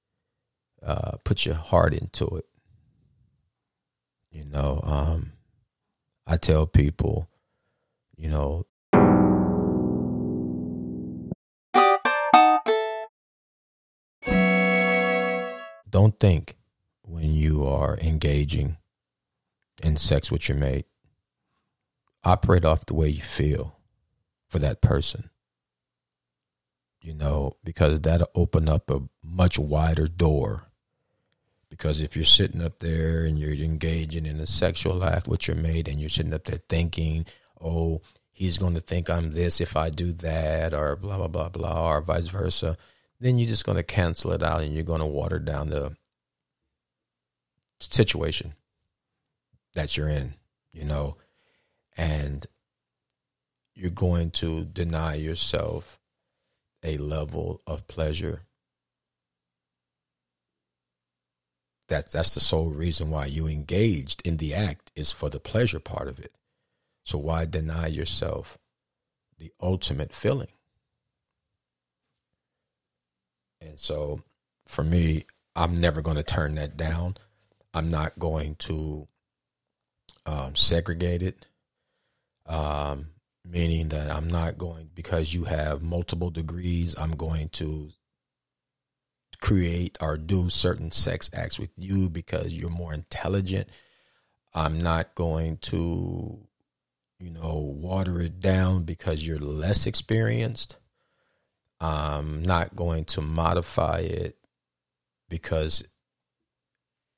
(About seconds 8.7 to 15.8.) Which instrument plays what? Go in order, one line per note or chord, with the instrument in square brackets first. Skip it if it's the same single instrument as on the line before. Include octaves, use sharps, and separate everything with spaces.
[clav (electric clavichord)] B1 E2 G#2 F#3 G3
[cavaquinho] F#4 G4 D5 D#6
C5 D5 A5 A#5
D#4 F#5 A5 D#6
A4 E5
[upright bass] F#3 C#4 [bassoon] B3 [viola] C#5 E5 [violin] C#7